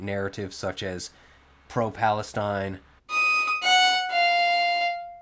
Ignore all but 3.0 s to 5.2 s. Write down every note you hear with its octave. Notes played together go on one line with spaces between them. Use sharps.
D#6
F#5
F5